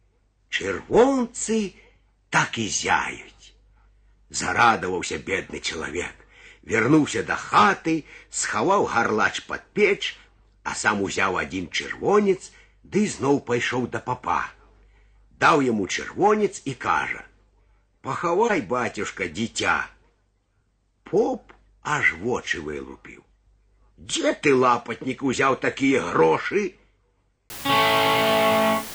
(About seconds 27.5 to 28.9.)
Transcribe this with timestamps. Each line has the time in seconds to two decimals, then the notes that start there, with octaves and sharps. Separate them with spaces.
27.66 A3 C#4